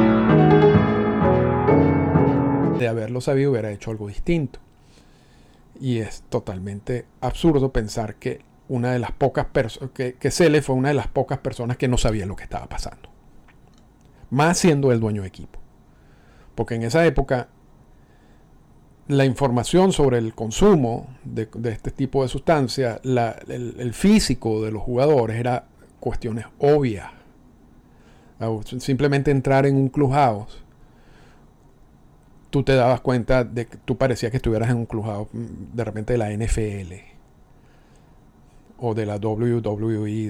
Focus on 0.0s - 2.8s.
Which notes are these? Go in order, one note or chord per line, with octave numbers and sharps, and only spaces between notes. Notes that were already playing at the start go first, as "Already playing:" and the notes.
Already playing: B1 A2 F#3 E4
D#2 D#3 G#3
F#4
G#4
G#4
A1 A2 G#3
E2 B2 F#3
F#1 F#2 D#3 F#3 A4
E1 E2 C#3 F#3
E3 G#3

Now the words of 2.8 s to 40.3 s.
de haberlo sabido hubiera hecho algo distinto. Y es totalmente absurdo pensar que una de las pocas personas, que, que Cele fue una de las pocas personas que no sabía lo que estaba pasando. Más siendo el dueño de equipo. Porque en esa época la información sobre el consumo de, este tipo de sustancias, el, el, físico de los jugadores era cuestiones obvias. Simplemente entrar en un clubhouse tú te dabas cuenta de que tú parecías que estuvieras en un club de repente de la NFL o de la WWE,